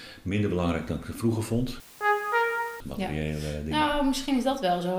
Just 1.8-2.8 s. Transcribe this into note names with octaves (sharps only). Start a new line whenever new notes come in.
G#4
A#4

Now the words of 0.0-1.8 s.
minder belangrijk dan ik het vroeger vond.